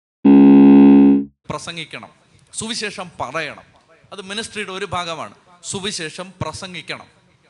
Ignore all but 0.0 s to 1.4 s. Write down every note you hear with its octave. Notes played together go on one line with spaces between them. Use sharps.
C#2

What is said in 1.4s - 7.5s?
പ്രസംഗിക്കണം. സുവിശേഷം പറയണം. അത് മിനിസ്ട്രിയുടെ ഒരു ഭാഗമാണ്. സുവിശേഷം പ്രസംഗിക്കണം.